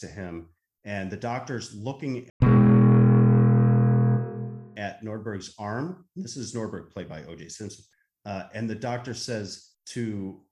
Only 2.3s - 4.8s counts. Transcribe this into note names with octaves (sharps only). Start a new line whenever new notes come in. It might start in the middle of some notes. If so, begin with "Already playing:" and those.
B2 G#3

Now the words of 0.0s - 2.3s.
to him. and the doctor's looking